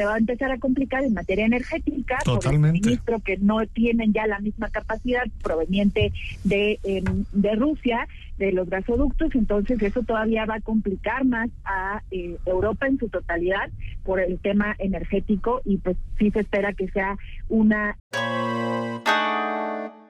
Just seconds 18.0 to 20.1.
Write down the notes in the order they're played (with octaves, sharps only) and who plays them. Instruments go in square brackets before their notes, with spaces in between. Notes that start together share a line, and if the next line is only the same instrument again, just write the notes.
[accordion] A#2 C5 B5 [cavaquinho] C#5 C#6
[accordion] A3 [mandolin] D4 D#4 F#5 [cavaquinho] G#4 C#6 D#6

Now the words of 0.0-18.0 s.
va a empezar a complicar en materia energética por el Totalmente. suministro que no tienen ya la misma capacidad proveniente de em, de Rusia de los gasoductos entonces eso todavía va a complicar más a eh, Europa en su totalidad por el tema energético y pues sí se espera que sea una